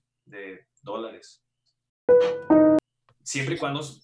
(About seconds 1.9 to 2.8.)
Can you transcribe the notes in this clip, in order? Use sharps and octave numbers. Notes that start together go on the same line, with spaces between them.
B4
D#4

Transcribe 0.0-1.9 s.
de dólares.